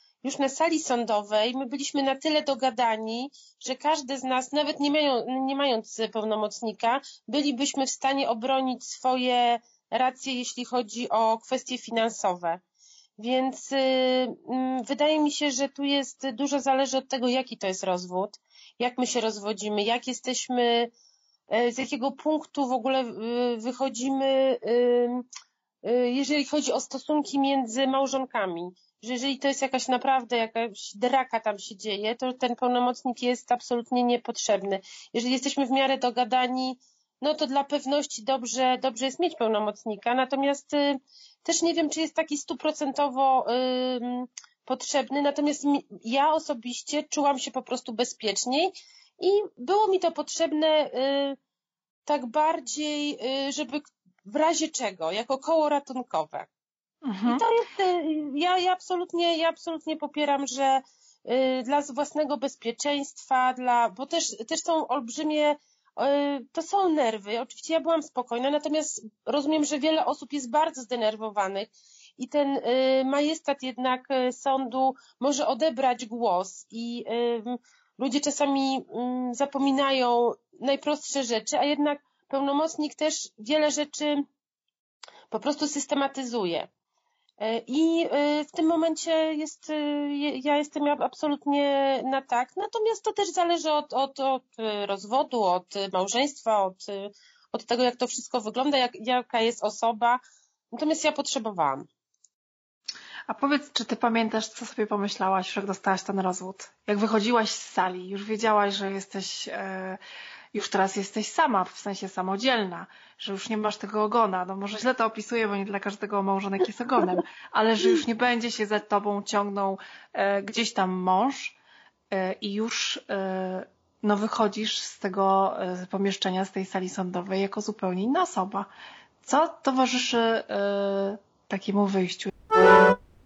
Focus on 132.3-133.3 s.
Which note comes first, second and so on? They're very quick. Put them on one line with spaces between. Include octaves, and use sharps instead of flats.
A4 F#3 G3 B4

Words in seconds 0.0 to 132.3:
już na sali sądowej my byliśmy na tyle dogadani, że każdy z nas, nawet nie, mają, nie mając pełnomocnika, bylibyśmy w stanie obronić swoje rację, jeśli chodzi o kwestie finansowe. Więc y, mm, wydaje mi się, że tu jest dużo zależy od tego, jaki to jest rozwód, jak my się rozwodzimy, jak jesteśmy, y, z jakiego punktu w ogóle y, wychodzimy, jeżeli chodzi o stosunki między małżonkami. Że jeżeli to jest jakaś naprawdę jakaś draka tam się dzieje, to ten pełnomocnik jest absolutnie niepotrzebny. Jeżeli jesteśmy w miarę dogadani, no to dla pewności dobrze, dobrze jest mieć pełnomocnika. Natomiast też nie wiem, czy jest taki stuprocentowo potrzebny, natomiast ja osobiście czułam się po prostu bezpieczniej i było mi to potrzebne y, tak bardziej, y, żeby w razie czego, jako koło ratunkowe. Mhm. I to jest, y, ja, ja absolutnie, ja absolutnie popieram, że dla własnego bezpieczeństwa, dla, bo też, też są olbrzymie E, to są nerwy. Oczywiście ja byłam spokojna, natomiast rozumiem, że wiele osób jest bardzo zdenerwowanych i ten e, majestat jednak e, sądu może odebrać głos i ludzie czasami zapominają najprostsze rzeczy, a jednak pełnomocnik też wiele rzeczy po prostu systematyzuje. E, I e, w tym momencie jest, e, ja jestem absolutnie na tak. Natomiast to też zależy od, od, od rozwodu, od małżeństwa, od, od tego, jak to wszystko wygląda, jak, jaka jest osoba. Natomiast ja potrzebowałam. A powiedz, czy ty pamiętasz, co sobie pomyślałaś, jak dostałaś ten rozwód? Jak wychodziłaś z sali, już wiedziałaś, że jesteś e, już teraz jesteś sama, w sensie samodzielna, że już nie masz tego ogona. No może źle to opisuję, bo nie dla każdego małżonek jest ogonem, ale że już nie będzie się za tobą ciągnął e, gdzieś tam mąż e, i już e, no wychodzisz z tego e, pomieszczenia, z tej sali sądowej jako zupełnie inna osoba. Co towarzyszy e, takiemu wyjściu?